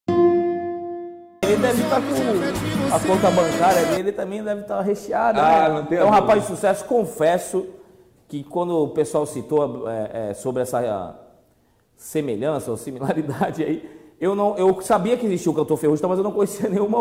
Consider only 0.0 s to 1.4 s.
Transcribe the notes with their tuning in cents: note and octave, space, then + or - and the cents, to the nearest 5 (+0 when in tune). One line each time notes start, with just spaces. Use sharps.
F4 -10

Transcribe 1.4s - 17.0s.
ele deve estar com a conta bancária dele também deve estar recheada. Ah, né? não tem É um rapaz de sucesso, confesso que quando o pessoal citou é, é, sobre essa semelhança ou similaridade aí, eu não, eu sabia que existia o cantor Ferrugem, mas eu não conhecia nenhuma